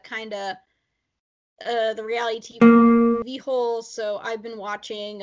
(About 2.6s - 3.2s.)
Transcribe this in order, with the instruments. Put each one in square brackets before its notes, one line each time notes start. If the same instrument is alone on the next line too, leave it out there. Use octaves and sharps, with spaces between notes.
[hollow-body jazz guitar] A#3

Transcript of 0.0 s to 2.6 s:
kind of uh, the reality